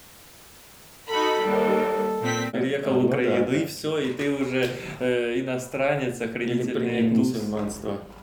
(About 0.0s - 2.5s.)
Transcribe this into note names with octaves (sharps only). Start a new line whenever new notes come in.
D#4 F#4 A4 B5
D#2 G3
A#2 C4 B6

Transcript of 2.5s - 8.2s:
переехал а, в ну Украину, да, да. и все, и ты уже э, иностранец, охренительный индус. мусульманство.